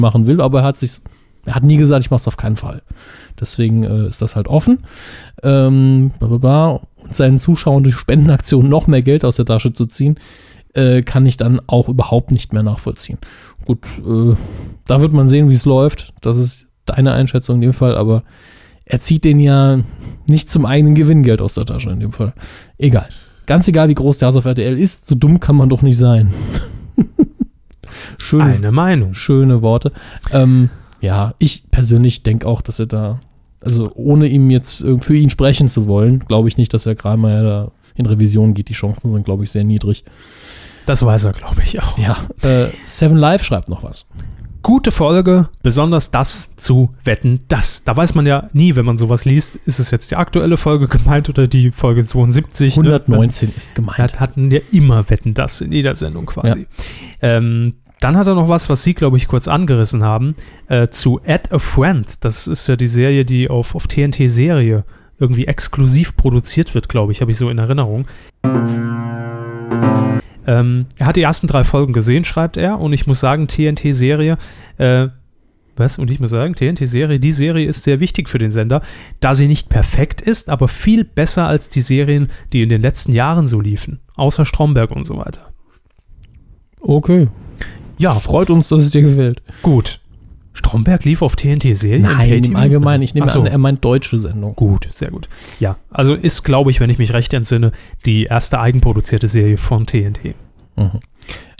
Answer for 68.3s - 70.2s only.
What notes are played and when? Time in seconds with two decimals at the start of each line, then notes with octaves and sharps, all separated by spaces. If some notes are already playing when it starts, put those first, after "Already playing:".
68.44 C3
68.55 A#2
69.71 A#2
69.82 A2 C3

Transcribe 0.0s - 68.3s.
machen will, aber er hat sich, er hat nie gesagt, ich mache es auf keinen Fall. Deswegen äh, ist das halt offen. Ähm, bla bla bla. Und seinen Zuschauern durch Spendenaktionen noch mehr Geld aus der Tasche zu ziehen, äh, kann ich dann auch überhaupt nicht mehr nachvollziehen. Gut, äh, da wird man sehen, wie es läuft. Das ist deine Einschätzung in dem Fall, aber er zieht den ja nicht zum eigenen Gewinngeld aus der Tasche in dem Fall. Egal. Ganz egal, wie groß der Hass auf RTL ist, so dumm kann man doch nicht sein. Schöne, Eine Meinung. schöne Worte. Ähm, ja, ich persönlich denke auch, dass er da, also ohne ihm jetzt für ihn sprechen zu wollen, glaube ich nicht, dass Herr Kramer da in Revision geht. Die Chancen sind, glaube ich, sehr niedrig. Das weiß er, glaube ich, auch. Ja, äh, Seven Live schreibt noch was. Gute Folge, besonders das zu wetten, das. Da weiß man ja nie, wenn man sowas liest, ist es jetzt die aktuelle Folge gemeint oder die Folge 72. ne? 119 ist gemeint. Hat, hatten ja immer Wetten das in jeder Sendung quasi. Ähm, dann hat er noch was, was Sie, glaube ich, kurz angerissen haben, äh, zu Add a Friend. Das ist ja die Serie, die auf, auf TNT-Serie irgendwie exklusiv produziert wird, glaube ich, habe ich so in Erinnerung.